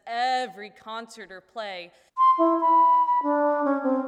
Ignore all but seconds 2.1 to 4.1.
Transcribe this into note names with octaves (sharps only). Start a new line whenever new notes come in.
C6
E4
B5
B5
D4
C#4
C4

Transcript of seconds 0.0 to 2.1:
every concert or play,